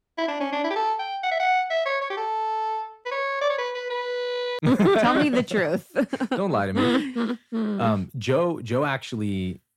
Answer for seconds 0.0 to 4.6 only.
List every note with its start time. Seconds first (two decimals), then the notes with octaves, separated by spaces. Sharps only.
0.18 E4
0.28 D4
0.40 C#4
0.53 D4
0.64 E4
0.70 G4
0.76 A4
0.99 G5
1.23 F#5
1.31 E5
1.40 F#5
1.70 E5
1.86 C#5
2.02 C#5
2.10 G4
2.17 A4
3.06 B4
3.12 C#5
3.41 D5
3.50 C#5
3.58 B4
3.75 B4
3.90 B4